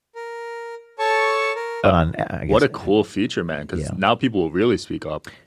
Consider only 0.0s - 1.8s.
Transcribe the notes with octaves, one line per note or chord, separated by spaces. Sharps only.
A#4
A4 C#5 A5 C#6
A#4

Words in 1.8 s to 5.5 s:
but on I guess, what a cool feature, man. Because Yeah. now people will really speak up.